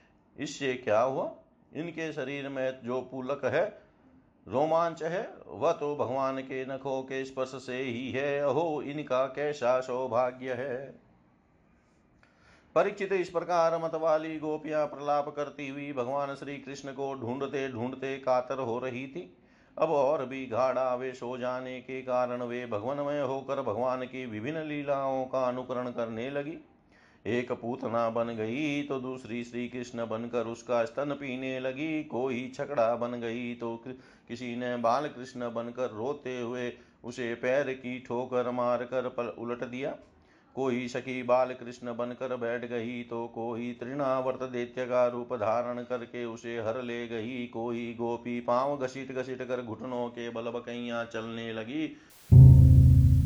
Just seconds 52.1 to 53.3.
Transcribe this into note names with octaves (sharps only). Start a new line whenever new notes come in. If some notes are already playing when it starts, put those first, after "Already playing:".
F#1 D#2 G#2 C3